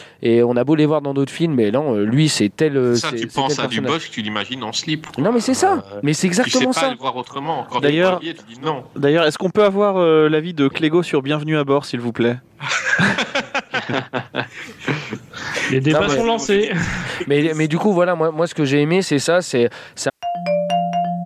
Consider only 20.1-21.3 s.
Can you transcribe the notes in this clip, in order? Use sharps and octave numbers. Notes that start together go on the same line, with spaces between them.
F5
F3
D5
F3 F5
F5
F3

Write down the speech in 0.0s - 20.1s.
et on a beau les voir dans d'autres films mais non lui c'est tel Ça, tu penses tel à du. Bosch, tu l'imagines en slip. quoi. non mais c'est ça Euh, mais c'est Tu sais exactement pas ça le voir autrement. Quand D'ailleurs- tu es tu dis non. D'ailleurs, est-ce qu'on peut avoir euh, l'avis de Clégo sur Bienvenue à bord, s'il vous plaît? Les débats Non, mais- sont lancés. mais, mais du coup voilà moi, moi ce que j'ai aimé c'est ça c'est c'est